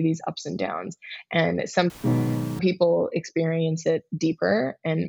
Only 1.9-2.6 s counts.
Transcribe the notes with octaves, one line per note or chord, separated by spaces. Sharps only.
G#2 B2 D#3 F#3